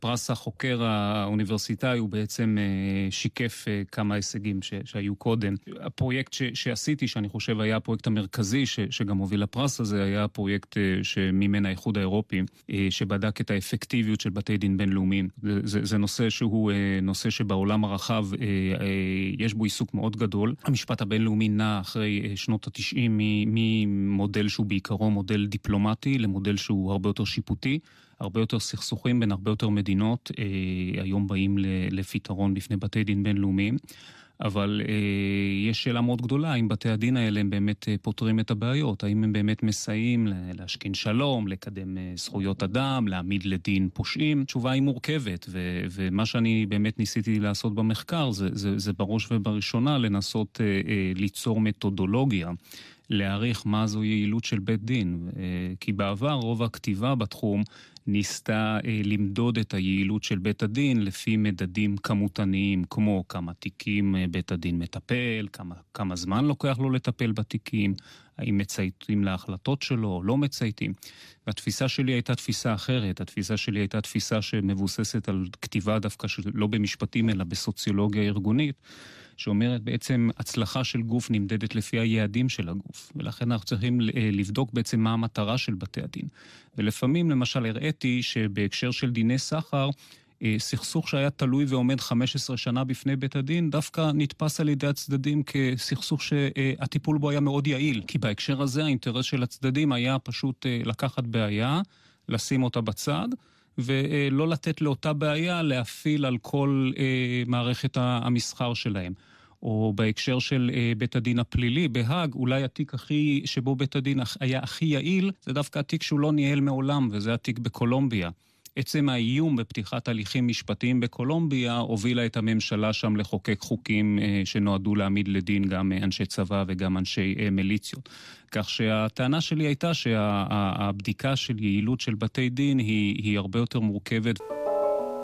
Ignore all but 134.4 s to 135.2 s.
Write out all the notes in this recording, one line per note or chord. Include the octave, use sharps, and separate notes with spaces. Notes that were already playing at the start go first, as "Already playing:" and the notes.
Already playing: A4 B4
D4 D5
G#3 E5
G#3 C#5
B3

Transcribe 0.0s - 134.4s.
פרס החוקר האוניברסיטאי הוא בעצם אה, שיקף אה, כמה הישגים ש, שהיו קודם. הפרויקט ש, שעשיתי, שאני חושב היה הפרויקט המרכזי ש, שגם הוביל לפרס הזה, היה הפרויקט אה, שמימן האיחוד האירופי, שבדק את האפקטיביות של בתי דין בינלאומיים. זה, זה, זה נושא שהוא נושא שבעולם הרחב יש בו עיסוק מאוד גדול. המשפט הבינלאומי נע אחרי שנות התשעים ממודל שהוא בעיקרו מודל דיפלומטי למודל שהוא הרבה יותר שיפוטי. הרבה יותר סכסוכים בין הרבה יותר מדינות אה, היום באים לפתרון בפני בתי דין בינלאומיים. אבל אה, יש שאלה מאוד גדולה, האם בתי הדין האלה הם באמת אה, פותרים את הבעיות? האם הם באמת מסייעים להשכין שלום, לקדם אה, זכויות אדם, להעמיד לדין פושעים? התשובה היא מורכבת, ו- ומה שאני באמת ניסיתי לעשות במחקר זה, זה, זה בראש ובראשונה לנסות אה, אה, ליצור מתודולוגיה. להעריך מה זו יעילות של בית דין. אה, כי בעבר רוב הכתיבה בתחום ניסתה אה, למדוד את היעילות של בית הדין לפי מדדים כמותניים, כמו כמה תיקים אה, בית הדין מטפל, כמה, כמה זמן לוקח לו לטפל בתיקים, האם מצייתים להחלטות שלו או לא מצייתים. והתפיסה שלי הייתה תפיסה אחרת, התפיסה שלי הייתה תפיסה שמבוססת על כתיבה דווקא של, לא במשפטים אלא בסוציולוגיה ארגונית. שאומרת בעצם הצלחה של גוף נמדדת לפי היעדים של הגוף, ולכן אנחנו צריכים אה, לבדוק בעצם מה המטרה של בתי הדין. ולפעמים, למשל, הראיתי שבהקשר של דיני סחר, אה, סכסוך שהיה תלוי ועומד 15 שנה בפני בית הדין, דווקא נתפס על ידי הצדדים כסכסוך שהטיפול בו היה מאוד יעיל. כי בהקשר הזה האינטרס של הצדדים היה פשוט אה, לקחת בעיה, לשים אותה בצד, ולא לתת לאותה בעיה להפעיל על כל מערכת המסחר שלהם. או בהקשר של אה, בית הדין הפלילי בהאג, אולי התיק הכי, שבו בית הדין היה הכי יעיל, זה דווקא התיק שהוא לא ניהל מעולם, וזה התיק בקולומביה. עצם האיום בפתיחת הליכים משפטיים בקולומביה הובילה את הממשלה שם לחוקק חוקים אה, שנועדו להעמיד לדין גם אנשי צבא וגם אנשי אה, מיליציות. כך שהטענה שלי הייתה שהבדיקה של יעילות של בתי דין היא, היא הרבה יותר מורכבת